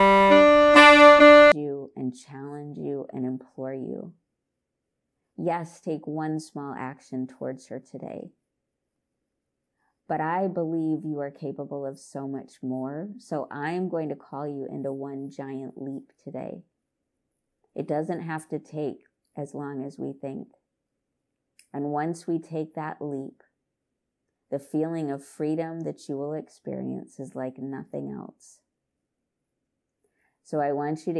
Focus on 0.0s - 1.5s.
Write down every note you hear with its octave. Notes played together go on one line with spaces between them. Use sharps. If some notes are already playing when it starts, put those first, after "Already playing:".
Already playing: G3
D4
D4
D4